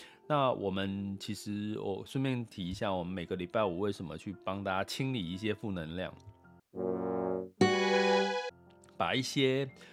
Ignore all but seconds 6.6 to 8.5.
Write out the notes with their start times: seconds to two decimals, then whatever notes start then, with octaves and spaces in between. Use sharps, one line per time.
6.75 F#2 A#2
7.61 G3 F#4 B4 G#5